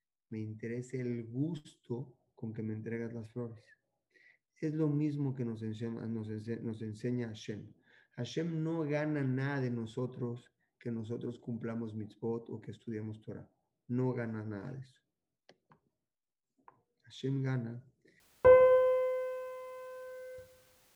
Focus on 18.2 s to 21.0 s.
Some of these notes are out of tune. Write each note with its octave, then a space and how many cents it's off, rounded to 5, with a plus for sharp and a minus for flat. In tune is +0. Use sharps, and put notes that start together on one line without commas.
C5 -40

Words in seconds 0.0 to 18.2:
Me interesa el gusto con que me entregas las flores. Es lo mismo que nos enseña, nos enseña, nos enseña Hashem. Hashem no gana nada de nosotros que nosotros cumplamos mitzvot o que estudiemos Torah. No gana nada de eso. Hashem gana